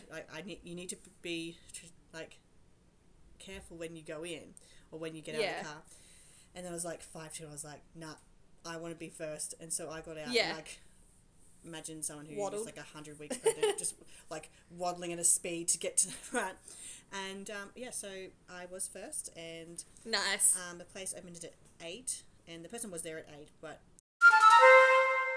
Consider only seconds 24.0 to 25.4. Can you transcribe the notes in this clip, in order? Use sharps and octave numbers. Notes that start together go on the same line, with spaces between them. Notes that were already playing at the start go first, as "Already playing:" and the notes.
F6
A5
E6
A#5
C5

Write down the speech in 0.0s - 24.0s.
no. Like, I need you need to be like careful when you go in or when you get out of the car. And then I was like five two. I was like, nah, I want to be first. And so I got out. Yeah. And, like, imagine someone who Waddled. is like a hundred weeks pregnant, just like waddling at a speed to get to the front. And um, yeah, so I was first, and Nice. um, the place opened at eight, and the person was there at eight, but